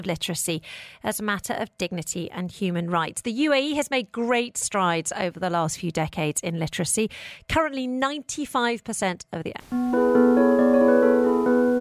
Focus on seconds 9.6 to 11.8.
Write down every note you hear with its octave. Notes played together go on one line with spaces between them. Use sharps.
B3
E4 G#4 B4
B3 A4
E4 G#4 C#5
C#5
B3 D5
C#5
E4 G#4
B4
B3 A4
E4 G#4
B3 B4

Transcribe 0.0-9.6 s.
of literacy as a matter of dignity and human rights. The UAE has made great strides over the last few decades in literacy. Currently, 95% of the